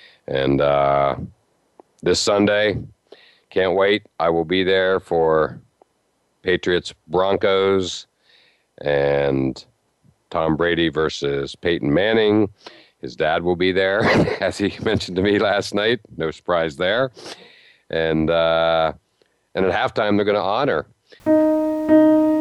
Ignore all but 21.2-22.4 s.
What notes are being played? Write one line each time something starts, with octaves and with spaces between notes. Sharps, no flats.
D#4
D#4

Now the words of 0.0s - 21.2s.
And uh, this Sunday, can't wait. I will be there for Patriots Broncos and Tom Brady versus Peyton Manning. His dad will be there, as he mentioned to me last night. No surprise there. And uh, and at halftime, they're going to honor